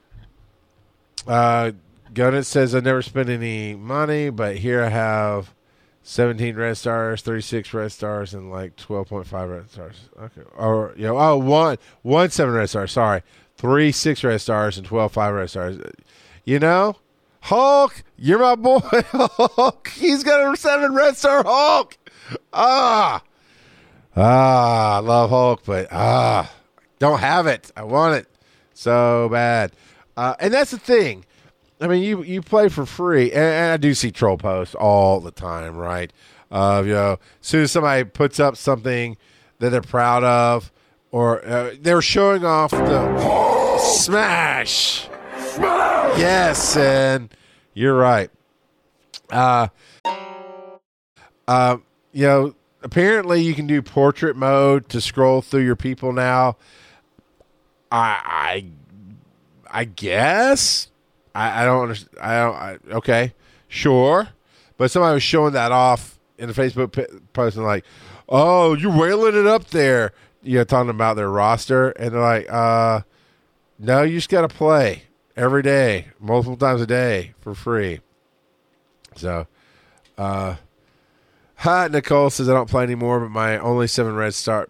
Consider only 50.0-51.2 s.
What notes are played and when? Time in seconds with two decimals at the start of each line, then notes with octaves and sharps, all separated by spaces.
50.05 F#3 G3 C#5 A#5